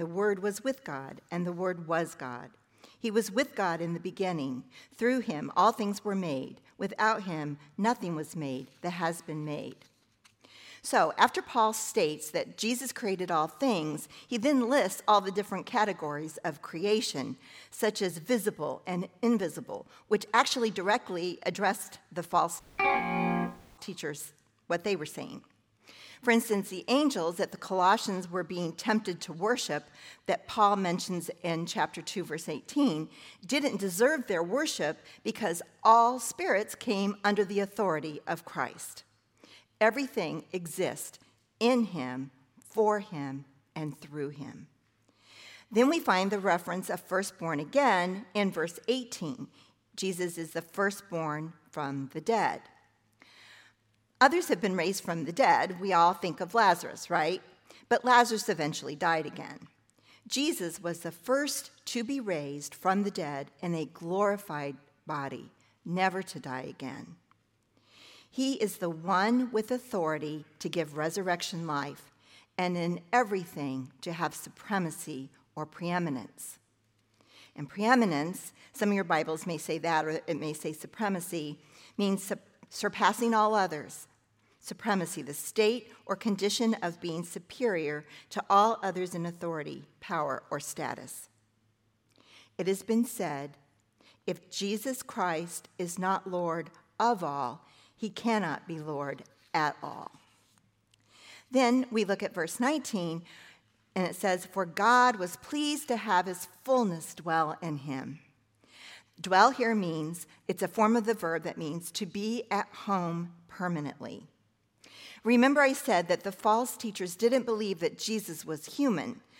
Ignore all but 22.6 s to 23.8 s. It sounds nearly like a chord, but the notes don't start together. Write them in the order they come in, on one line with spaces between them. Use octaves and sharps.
G4 C#4 F4 A#3 F3